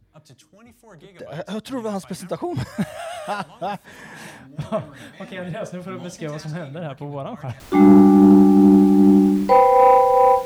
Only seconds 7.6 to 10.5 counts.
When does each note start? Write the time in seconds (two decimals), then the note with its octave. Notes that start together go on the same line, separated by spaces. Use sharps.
7.72 G3 G#3 D4 F#4
9.49 B4 C5 G5 B5